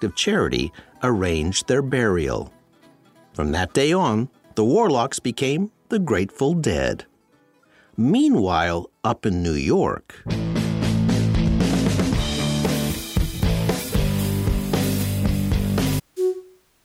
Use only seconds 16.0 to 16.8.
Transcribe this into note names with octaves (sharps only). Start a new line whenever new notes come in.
F#4